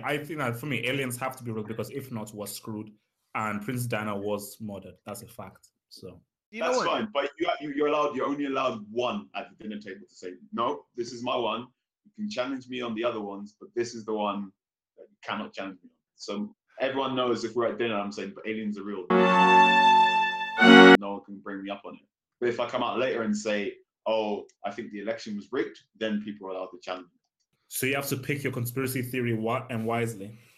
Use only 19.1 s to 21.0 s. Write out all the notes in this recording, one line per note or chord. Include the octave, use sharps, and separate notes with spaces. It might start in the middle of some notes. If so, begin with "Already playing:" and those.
Already playing: F#3 A#3 C#4
A5
F#3 A#3 C#4 F#5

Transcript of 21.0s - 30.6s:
No one can bring me up on it. But if I come out later and say, oh, I think the election was rigged, then people are allowed to challenge me. So you have to pick your conspiracy theory wi- and wisely.